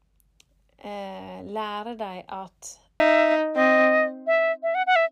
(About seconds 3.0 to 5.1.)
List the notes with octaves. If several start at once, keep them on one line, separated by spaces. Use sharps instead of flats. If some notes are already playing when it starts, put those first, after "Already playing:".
Already playing: D#4 E5
C4 D#5
E5
E5
F#5
F#5
E5